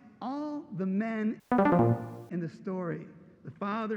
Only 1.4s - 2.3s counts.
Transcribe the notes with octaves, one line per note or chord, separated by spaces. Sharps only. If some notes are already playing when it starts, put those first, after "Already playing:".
B3
G3
D4
F3
A#2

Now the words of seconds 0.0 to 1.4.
all the men